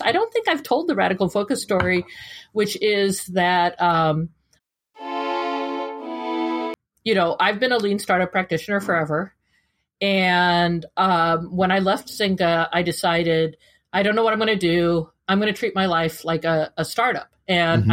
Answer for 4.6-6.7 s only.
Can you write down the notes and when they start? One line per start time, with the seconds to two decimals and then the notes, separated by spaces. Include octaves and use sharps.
4.98 C#4 F4 A4
6.01 B3 E4 A4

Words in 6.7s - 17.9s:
you know I've been a lean startup practitioner forever. And um, when I left Zynga, I decided I don't know what I'm going to do. I'm going to treat my life like a, a startup and mm-hmm.